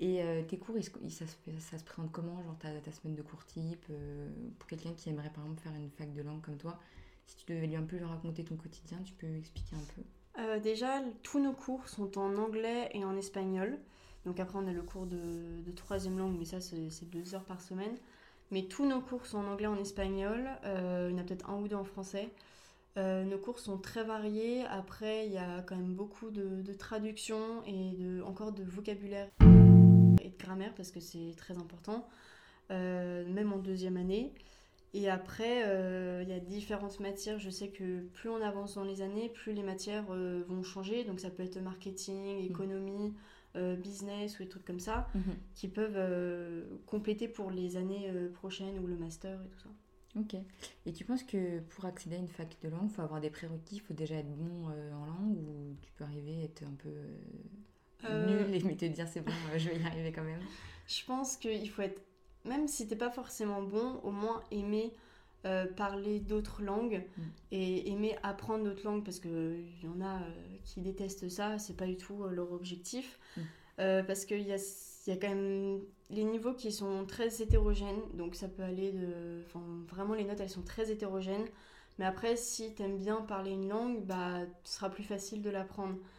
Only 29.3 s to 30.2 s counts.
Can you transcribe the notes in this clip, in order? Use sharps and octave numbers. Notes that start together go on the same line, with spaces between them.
A2 F3